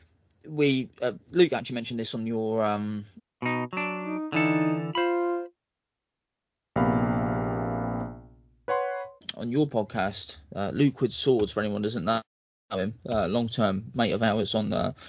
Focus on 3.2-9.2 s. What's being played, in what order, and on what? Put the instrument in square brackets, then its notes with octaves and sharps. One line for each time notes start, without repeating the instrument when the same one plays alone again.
[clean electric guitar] B2 D#4
F#3 D4
[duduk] D#4
[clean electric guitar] D3 E3 A4 [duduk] D#4
[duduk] F4 [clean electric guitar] C5 B5
[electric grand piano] A#1 C3 A#3 B3 F5 B5
B4 C#5 F#5 C6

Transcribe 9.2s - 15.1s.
on your podcast. Uh, Luke with Swords for anyone doesn't know him, uh, long term mate of ours on uh,